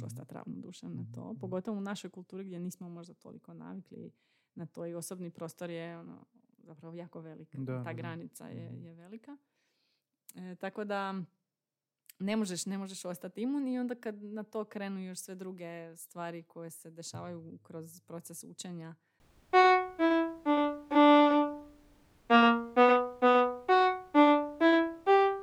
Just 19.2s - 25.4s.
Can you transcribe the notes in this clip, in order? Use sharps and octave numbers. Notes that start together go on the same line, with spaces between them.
F#4
E4
D4
D4
A#3
B3
B3
F#4
D4
E4
G4